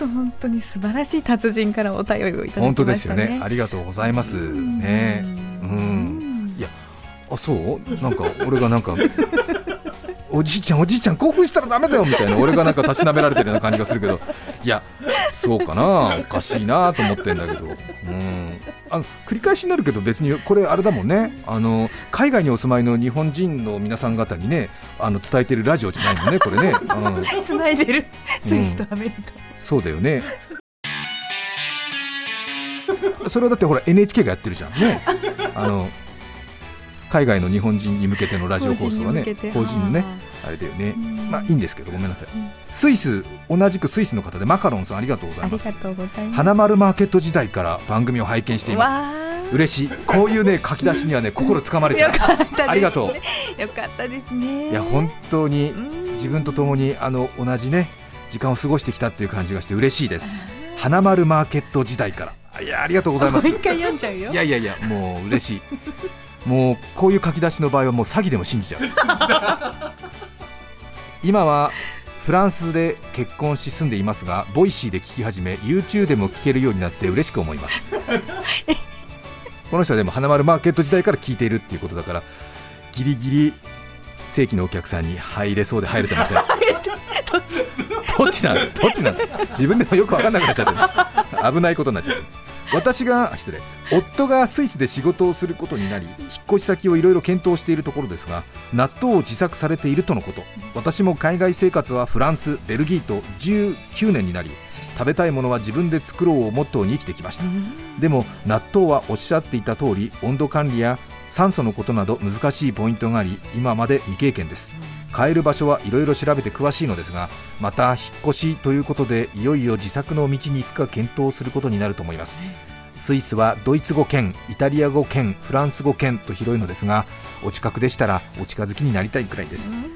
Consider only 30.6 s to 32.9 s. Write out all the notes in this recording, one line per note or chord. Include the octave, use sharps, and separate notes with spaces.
D2
F#5
G3
D3
D4
C#4
A3
C#3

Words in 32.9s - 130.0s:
それはだってほら NHK がやってるじゃんね。あの海外の日本人に向けてのラジオ放送はね法人のねああれだよね。うん。まあいいんですけどごめんなさい。スイス同じくスイスの方でマカロンさんありがとうございます。ありがとうございます。花丸マーケット時代から番組を拝見しています嬉しい。こういうね書き出しにはね心つかまれちゃう。ありがとよかったですね。いや本当にうん。自分と共にあの同じね時間を過ごしてきたっていう感じがして嬉しいです。花丸マーケット時代から。いやありがとうございます。もう一回読んじゃうよ。いやいやいやもう嬉しい。もうこういう書き出しの場合はもう詐欺でも信じちゃう。今は フランスで結婚し住んでいますが Voicy で聞き始め YouTube でも聞けるようになって嬉しく思います この人はでも花丸マーケット時代から聞いているっていうことだからギリギリ正規のお客さんに入れそうで入れてません。どっちなのどっちなの自分でもよく分かんなくなっちゃってる。危ないことになっちゃってる。私があ失礼。夫がスイスで仕事をすることになり引っ越し先をいろいろ検討しているところですが納豆を自作されているとのこと。私も海外生活はフランスベルギーと19年になり 食べたいものは自分で作ろうをモットーに生きてきました。でも納豆はおっしゃっていた通り温度管理や酸素のことなど難しいポイントがあり今まで未経験です。買える場所はいろいろ調べて詳しいのですがまた引っ越しということでいよいよ自作の道に行くか検討することになると思いますスイスはドイツ語圏イタリア語圏フランス語圏と広いのですがお近くでしたらお近づきになりたいくらいです。